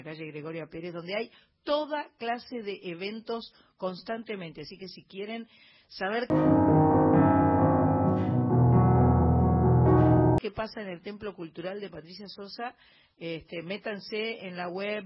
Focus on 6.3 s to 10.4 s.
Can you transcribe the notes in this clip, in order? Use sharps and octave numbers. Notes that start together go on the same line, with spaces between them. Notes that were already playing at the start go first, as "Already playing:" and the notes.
Already playing: G#1 D#4
F#2
D#3
G#1
F#2
G#1
G#1
G#1
F#3
B2
E1
F#3
E2
E1
F#3
E1
A#1 D#4 F#4
A#1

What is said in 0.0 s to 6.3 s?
calle Gregoria Pérez, donde hay toda clase de eventos constantemente. Así que si quieren saber